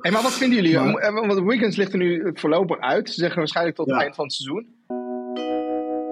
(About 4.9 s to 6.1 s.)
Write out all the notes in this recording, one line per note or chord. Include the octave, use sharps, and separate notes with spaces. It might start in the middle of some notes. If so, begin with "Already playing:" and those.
Already playing: B3 F#4 D#5 F#5
D#4 B4 D#5 F#5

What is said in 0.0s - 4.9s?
Hey, maar wat vinden jullie? Maar- Eh, Want Wiggins ligt er nu voorlopig uit. Ze zeggen waarschijnlijk tot Ja. het eind van het seizoen.